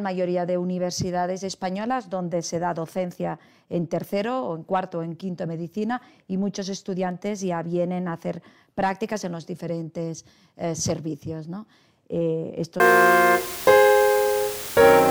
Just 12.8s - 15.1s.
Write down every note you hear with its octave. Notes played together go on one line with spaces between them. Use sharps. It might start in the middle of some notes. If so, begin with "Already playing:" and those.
Already playing: F3 A#3 F4 F#4 A#4 C5
G#4 C5
F#2 D#3 F#3 C4 A#4 C#5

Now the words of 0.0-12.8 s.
mayoría de universidades españolas donde se da docencia en tercero o en cuarto o en quinto medicina y muchos estudiantes ya vienen a hacer prácticas en los diferentes eh, servicios. ¿no? Eh, esto